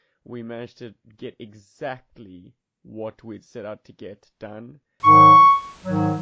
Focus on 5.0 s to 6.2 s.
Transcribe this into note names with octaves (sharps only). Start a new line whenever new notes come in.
G#2 D#3 F#3 C#6
G#2 D#3 F#3